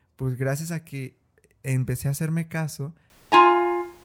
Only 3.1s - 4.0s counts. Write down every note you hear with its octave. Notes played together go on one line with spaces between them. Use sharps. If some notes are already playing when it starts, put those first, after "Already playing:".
F4 G#5 A#5